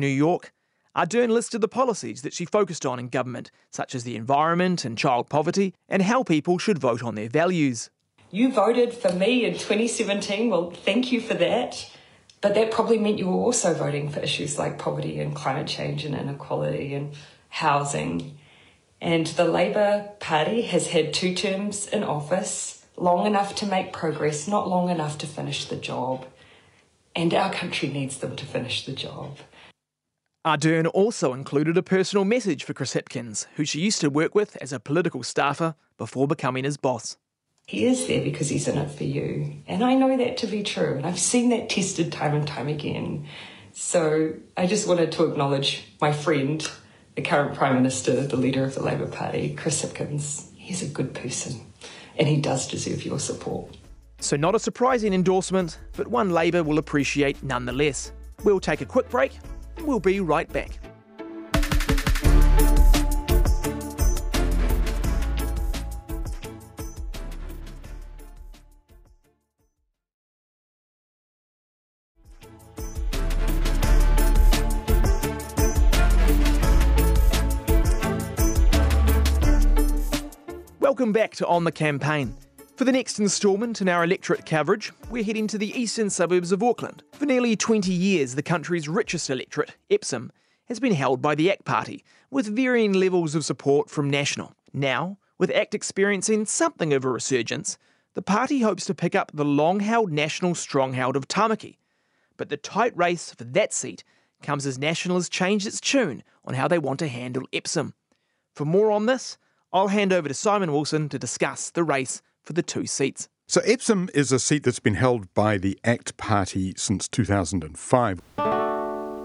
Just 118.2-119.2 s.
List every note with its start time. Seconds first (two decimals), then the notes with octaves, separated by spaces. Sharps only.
118.38 D4
118.45 A3
118.52 F#4
118.58 A4